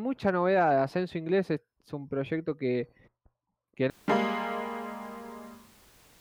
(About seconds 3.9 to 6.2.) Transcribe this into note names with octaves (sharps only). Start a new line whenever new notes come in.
G3 G#3 A#3